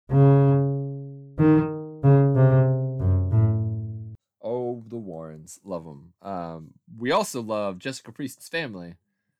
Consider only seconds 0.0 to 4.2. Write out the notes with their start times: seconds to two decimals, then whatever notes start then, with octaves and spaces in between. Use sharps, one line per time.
0.11 C#3
1.39 D#3
2.03 C#3
2.35 C3
3.00 F#2
3.31 A2